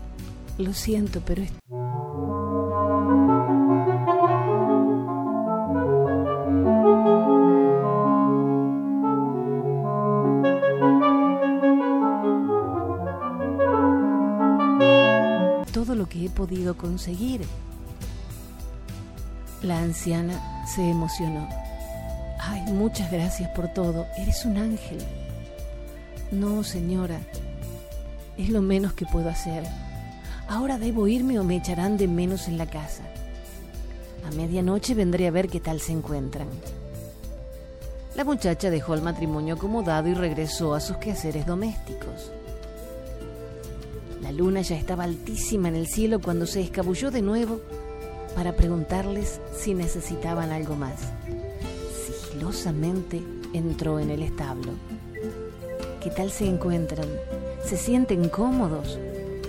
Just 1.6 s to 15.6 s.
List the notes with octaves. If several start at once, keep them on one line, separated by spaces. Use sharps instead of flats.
B2
D3
F#2
G#3
F#2
G#3
F#2
C#4 B4
B2 A4
C#4 F#4
B2 F4
B2 F#4
B2 F4
F4
B2 F#4
A3 G#4
F#4
C#4 G#4
B2 G#4
C#4 F4
A3 F4
F3 A4
F#2
B4
C#3
F#2 C#5
C#3 D5
F#2
A3 F#4
A3 G#4
F3 G#4
C#4 G#4
F3
C#3
G#3
C#4
C#3
C#4
G#3
C#4
C#3 A4
B3
F#4
C#3
C#3
G#3
C#3
C#4 F#4
F#3 C#5
C#3 C#5
C#4 B4
C#4 D5
F#3 D5
C#4 C#5
C#4 C#5
C#4 B4
G#3 A4
C#4 G#4
A2
G#4
F#2 F#4
F4
F#2
F4
F3
C#5
B3 D5
F#2 C#5
F#2 C#5
B4
A4
C#4 B4
G#3
G#3
C#4 A4
C#4 D5
B2 C#5
A3
D4
F#3